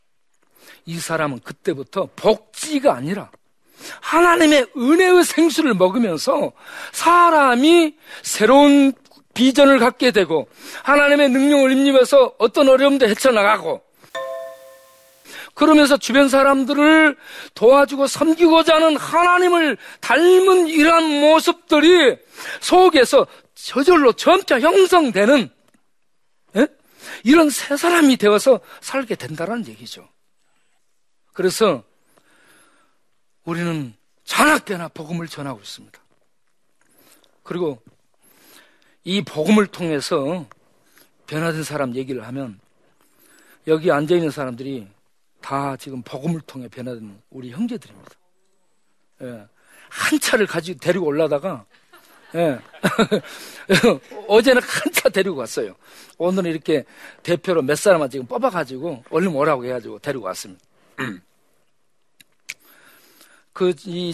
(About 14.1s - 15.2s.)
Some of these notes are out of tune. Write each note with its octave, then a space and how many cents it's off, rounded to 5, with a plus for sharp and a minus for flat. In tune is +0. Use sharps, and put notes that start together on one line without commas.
C5 +30 E5 +10 C6 +5